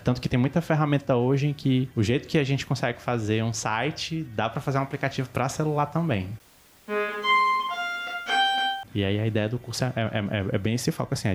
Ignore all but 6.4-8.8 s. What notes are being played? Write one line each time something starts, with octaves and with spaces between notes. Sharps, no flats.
G#3
C6
F5
G5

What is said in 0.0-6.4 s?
Tanto que tem muita ferramenta hoje em que o jeito que a gente consegue fazer um site, dá para fazer um aplicativo para celular também.